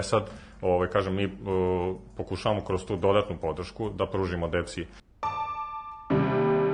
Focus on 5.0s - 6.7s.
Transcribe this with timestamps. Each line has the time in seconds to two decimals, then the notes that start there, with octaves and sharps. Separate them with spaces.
5.23 A5 D6
6.10 D#2 C3 G3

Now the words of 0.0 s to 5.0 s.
Ja sad, ovaj, kažem, mi uh, pokušavamo kroz tu dodatnu podršku da pružimo deci